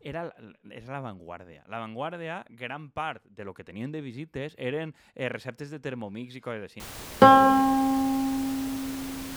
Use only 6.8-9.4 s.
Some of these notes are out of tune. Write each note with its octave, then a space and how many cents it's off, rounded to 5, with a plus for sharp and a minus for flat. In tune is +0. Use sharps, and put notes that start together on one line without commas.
C4 +45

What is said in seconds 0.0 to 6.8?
Era, la- era la Vanguardia. La Vanguardia, gran part de lo que tenien de visites eren eh, receptes de Thermomix i coses així.